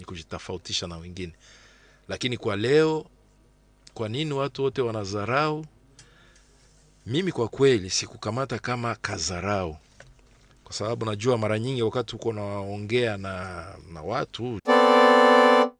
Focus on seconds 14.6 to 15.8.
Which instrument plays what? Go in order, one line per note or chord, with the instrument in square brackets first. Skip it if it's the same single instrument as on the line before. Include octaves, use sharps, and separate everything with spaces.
[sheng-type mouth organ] B3 C4 A4 D5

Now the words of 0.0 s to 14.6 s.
kujitofautisha na wengine lakini kwa leo kwa nini watu wote wanadharau? Mimi kwa kweli sikukamata kama kazarau kwa sababu najua mara nyingi wakati uko naongea na, na watu